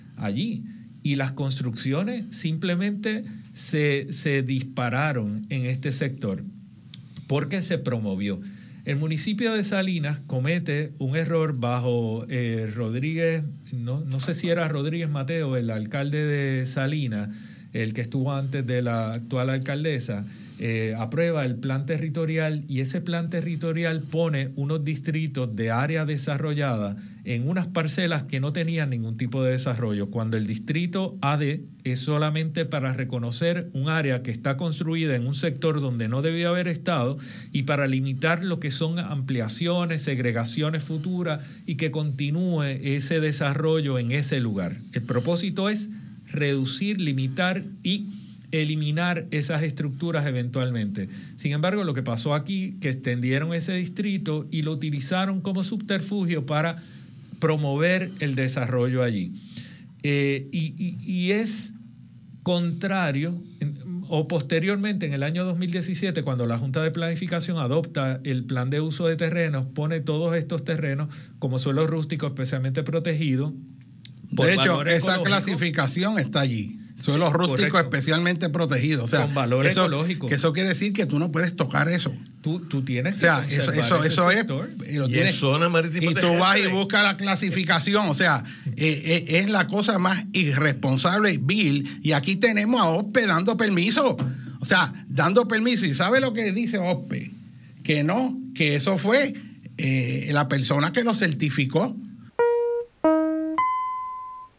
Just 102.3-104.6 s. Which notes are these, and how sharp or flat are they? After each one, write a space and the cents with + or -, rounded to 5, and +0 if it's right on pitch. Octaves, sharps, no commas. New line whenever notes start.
A#4 +30
D#4 +30
C6 -45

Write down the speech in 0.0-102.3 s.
allí. Y las construcciones simplemente se, se dispararon en este sector porque se promovió. El municipio de Salinas comete un error bajo eh, Rodríguez, no, no, sé si era Rodríguez Mateo, el alcalde de Salinas, el que estuvo antes de la actual alcaldesa, eh, aprueba el plan territorial y ese plan territorial pone unos distritos de área desarrollada en unas parcelas que no tenían ningún tipo de desarrollo, cuando el distrito AD es solamente para reconocer un área que está construida en un sector donde no debía haber estado y para limitar lo que son ampliaciones, segregaciones futuras y que continúe ese desarrollo en ese lugar. El propósito es reducir, limitar y eliminar esas estructuras eventualmente. Sin embargo, lo que pasó aquí, que extendieron ese distrito y lo utilizaron como subterfugio para promover el desarrollo allí. Eh, y, es contrario, o posteriormente, en el año 2017, cuando la Junta de Planificación adopta el plan de uso de terrenos, pone todos estos terrenos como suelo rústico especialmente protegido. De hecho, esa clasificación está allí. Suelo rústico especialmente protegido. O sea, Con valor eso, ecológico. Que eso quiere decir que tú no puedes tocar eso. Tú, tú tienes O sea, que eso, eso, ese eso es. Y, lo Y tienes- es zona marítima y tú vas y buscas la clasificación. O sea, eh, eh, es la cosa más irresponsable vil. Y aquí tenemos a OSPE dando permiso. O sea, dando permiso. ¿Y sabe lo que dice OSPE? Que no, que eso fue eh, la persona que lo certificó.